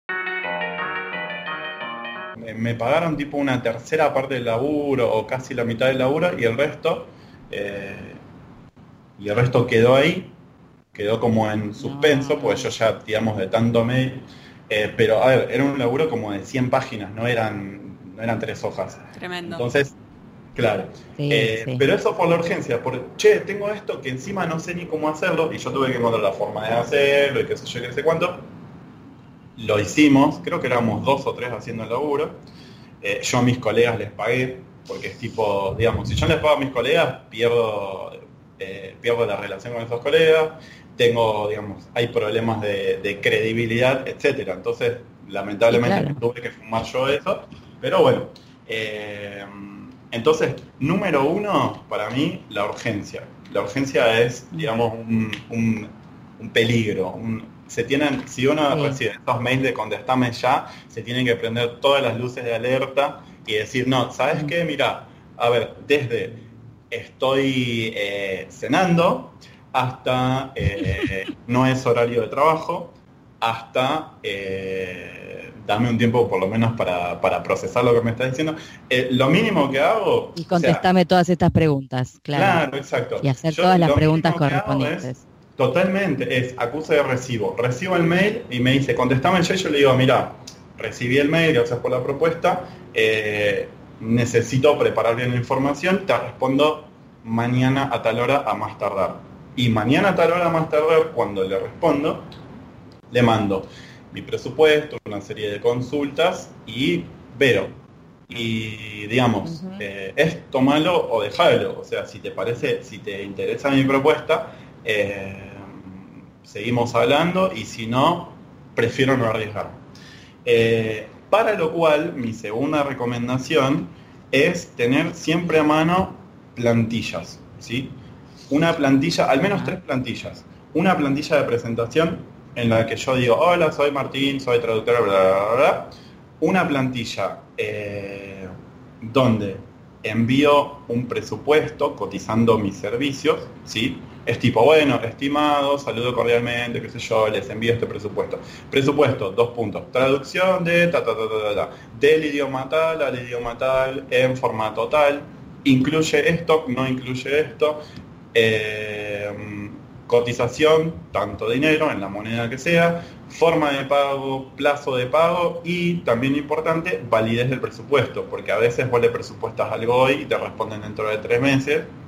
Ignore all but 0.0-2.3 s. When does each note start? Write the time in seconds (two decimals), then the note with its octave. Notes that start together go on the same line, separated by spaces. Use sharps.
0.09 F#3 F#4
0.26 F#4
0.43 F2 B4
0.61 A#4
0.78 D#3 F#3 A#4
0.95 A#4
1.12 F2 B4
1.30 D5
1.46 D#3 F#3 D#5
1.64 D#5
1.81 A#2 D5
2.05 D#5
2.16 F#3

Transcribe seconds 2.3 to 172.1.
Me, pagaron tipo una tercera parte del laburo o casi la mitad del laburo y el resto... Eh, y el resto quedó ahí, quedó como en suspenso, pues yo ya, digamos, de tanto mail... Eh, pero, a ver, era un laburo como de 100 páginas, no eran, no eran tres hojas. Tremendo. Entonces, claro. Eh, pero eso por la urgencia, porque, che, tengo esto que encima no sé ni cómo hacerlo, y yo tuve que encontrar la forma de hacerlo, y qué sé yo, qué sé cuánto lo hicimos, creo que éramos dos o tres haciendo el laburo. Eh, yo a mis colegas les pagué, porque es tipo, digamos, si yo les pago a mis colegas, pierdo, eh, pierdo la relación con esos colegas, tengo, digamos, hay problemas de, credibilidad, etcétera. Entonces, lamentablemente tuve que fumar yo eso, pero bueno. Entonces, número uno, para mí, la urgencia. La urgencia es, digamos, un, un, un peligro, un, se tienen, si uno recibe estos mails de contestame ya, se tienen que prender todas las luces de alerta y decir, no, ¿sabes qué? Mira, a ver, desde estoy eh, cenando hasta eh, no es horario de trabajo, hasta eh, dame un tiempo por lo menos para, procesar lo que me estás diciendo. lo mínimo que hago... Y contestame todas estas preguntas, claro. Claro, exacto. Y hacer todas las preguntas correspondientes Totalmente, es acuse de recibo. Recibo el mail y me dice, contestame y yo le digo, mira, recibí el mail, gracias por la propuesta, eh, necesito preparar bien la información, te respondo mañana a tal hora a más tardar. Y mañana a tal hora a más tardar, cuando le respondo, le mando mi presupuesto, una serie de consultas y veo. Y digamos, eh, es tomalo o dejalo. O sea, si te parece, si te interesa mi propuesta, eh, seguimos hablando y si no, prefiero no arriesgar. Eh, para lo cual, mi segunda recomendación es tener siempre a mano plantillas, ¿sí? Una plantilla, al menos tres plantillas. Una plantilla de presentación en la que yo digo, hola, soy Martín, soy traductor, bla, bla, bla. Una plantilla eh, donde envío un presupuesto cotizando mis servicios, ¿sí? Es tipo, bueno, estimado, saludo cordialmente, qué sé yo, les envío este presupuesto. Presupuesto, dos puntos. Traducción de ta, ta, ta, ta, ta, del idioma tal al idioma tal, en formato tal. Incluye esto, no incluye esto. Eh, cotización, tanto dinero, en la moneda que sea, forma de pago, plazo de pago y también importante, validez del presupuesto, porque a veces vos le presupuestas algo hoy y te responden dentro de tres meses.